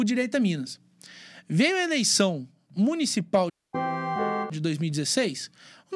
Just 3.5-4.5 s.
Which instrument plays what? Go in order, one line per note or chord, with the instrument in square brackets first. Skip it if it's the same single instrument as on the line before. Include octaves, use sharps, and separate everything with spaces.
[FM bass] E3 [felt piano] C4 [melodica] G4 C6 [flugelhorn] G5
[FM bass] G#3 [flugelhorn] F#4 [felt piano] A4 D#5 F#5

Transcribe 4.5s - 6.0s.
de 2016, o